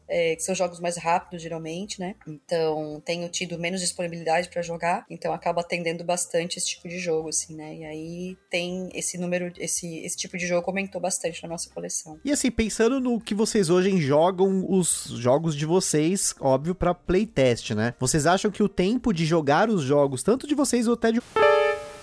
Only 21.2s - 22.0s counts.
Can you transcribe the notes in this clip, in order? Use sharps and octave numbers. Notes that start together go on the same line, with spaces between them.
G#4 A4 D5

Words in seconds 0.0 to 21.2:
É, que são jogos mais rápidos, geralmente, né? Então, tenho tido menos disponibilidade para jogar, então acaba atendendo bastante esse tipo de jogo, assim, né? E aí tem esse número, esse, esse tipo de jogo aumentou bastante na nossa coleção. E assim, pensando no que vocês hoje jogam os jogos de vocês, óbvio, para playtest, né? Vocês acham que o tempo de jogar os jogos, tanto de vocês ou até de